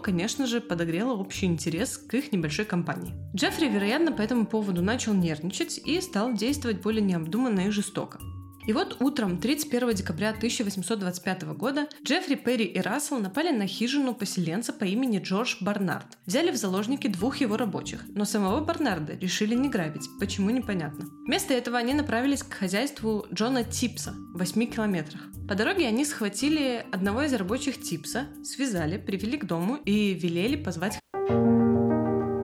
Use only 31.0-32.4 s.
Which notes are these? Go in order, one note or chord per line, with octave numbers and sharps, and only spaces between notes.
G4
A#2
A#3
G4
A#2
D#4
G4
G4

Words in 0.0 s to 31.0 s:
конечно же, подогрело общий интерес к их небольшой компании. Джеффри, вероятно, по этому поводу начал нервничать и стал действовать более необдуманно и жестоко. И вот утром 31 декабря 1825 года Джеффри, Перри и Рассел напали на хижину поселенца по имени Джордж Барнард. Взяли в заложники двух его рабочих, но самого Барнарда решили не грабить, почему непонятно. Вместо этого они направились к хозяйству Джона Типса в 8 километрах. По дороге они схватили одного из рабочих Типса, связали, привели к дому и велели позвать